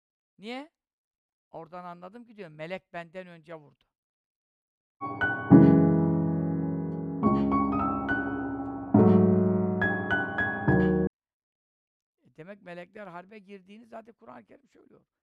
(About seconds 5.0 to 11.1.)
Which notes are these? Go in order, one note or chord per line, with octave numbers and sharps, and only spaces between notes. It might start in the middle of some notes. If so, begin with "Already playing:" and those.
Already playing: C#6
F#6
F#2 C#3 E3 G#3
C#2 C#3 G#3 C#6
C#6
D#6
E6
F#6
G#2 F#3 A3
G#6
F#6
G#6
D#2 D#3 F#3 G#6